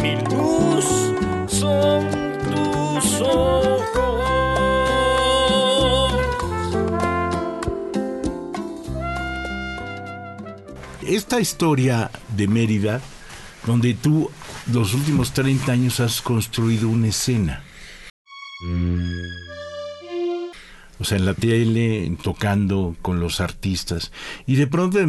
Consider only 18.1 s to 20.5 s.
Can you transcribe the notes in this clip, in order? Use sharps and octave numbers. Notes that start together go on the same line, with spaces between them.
C#6
F2
G#6
D5
F4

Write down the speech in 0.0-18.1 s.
mi luz son tus ojos. Esta historia de Mérida, donde tú los últimos 30 años has construido una escena.